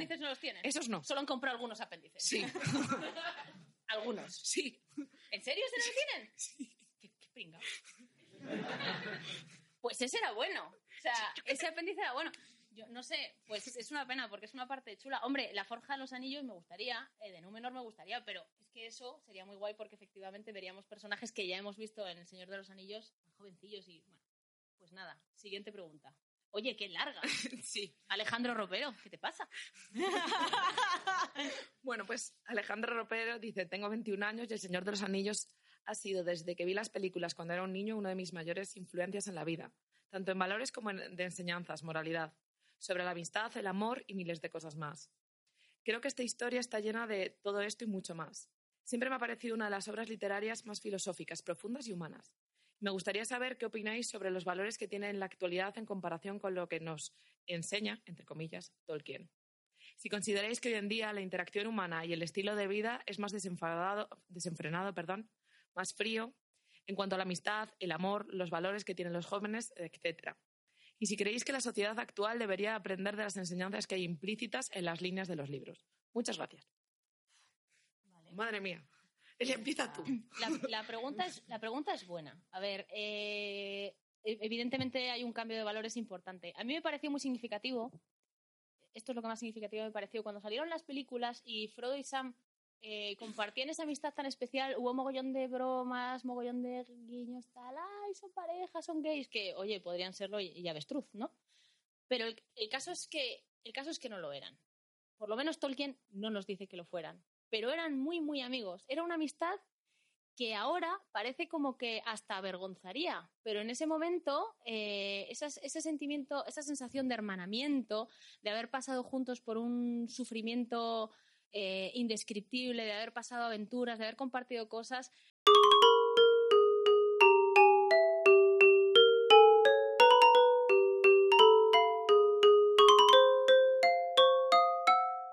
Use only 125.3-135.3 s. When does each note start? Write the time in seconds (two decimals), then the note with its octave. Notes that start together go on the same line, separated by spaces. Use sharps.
125.47 G#4 D6
125.55 C#6
125.63 C6
125.71 C#6
125.82 A#4 B5
126.17 A#4
126.51 G#4
126.86 G#4
127.21 G4 A#5
127.56 G4 G#5
127.91 E5
128.26 G4
128.61 G4
128.96 A#4
129.30 A4 G#5
129.65 C#5
130.00 B4 A#5
130.11 B5
130.22 A#5
130.35 B4
130.69 G4
131.04 G4
131.32 A#5
131.39 A4 B5
131.73 F5 B5
132.09 G#4
132.43 G#4
132.79 G#4 C#6
132.89 C6
132.99 B5
133.09 C5 C6
133.48 C5
133.83 F5
134.17 C5 C#6
134.52 F5 D#6
134.87 F#5 E6